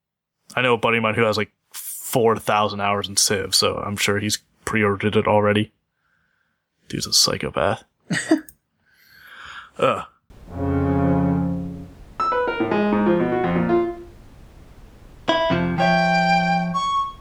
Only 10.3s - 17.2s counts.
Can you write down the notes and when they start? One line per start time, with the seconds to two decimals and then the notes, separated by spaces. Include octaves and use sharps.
10.49 F2 C#3
12.20 E6
12.32 B4
12.47 A#4
12.60 A2
12.71 G#3
12.92 G#2
13.06 F3
13.20 B2
13.32 F#4
13.44 F2
13.55 A#2
13.69 F4
15.29 E4
15.50 F2 C3 F3
15.78 F3 C#5 E5 G5
16.74 C#6